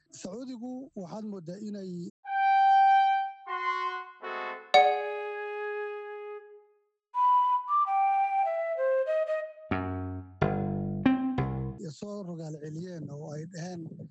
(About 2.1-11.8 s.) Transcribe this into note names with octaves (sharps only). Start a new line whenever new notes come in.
G5
F#4 C6
G#3 A3 B3 C4 F#4 A4
G#4 D5 F#5 C#7
B5
D6
G5
E5
C5
D#5
D#5
F#2
G1
C4
C2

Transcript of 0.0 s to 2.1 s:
sacuudigu waxaad moodaa inay